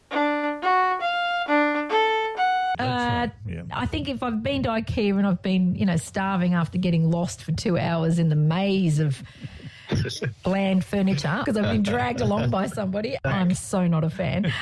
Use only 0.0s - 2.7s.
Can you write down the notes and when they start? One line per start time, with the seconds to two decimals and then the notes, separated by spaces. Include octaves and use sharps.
0.11 D4
0.62 F#4
1.01 F5
1.48 D4
1.89 A4
2.37 F#5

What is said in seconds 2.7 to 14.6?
Uh, That's right. Yeah. I think if I've been to IKEA and I've been, you know, starving after getting lost for two hours in the maze of bland furniture because I've been dragged along by somebody, I'm so not a fan.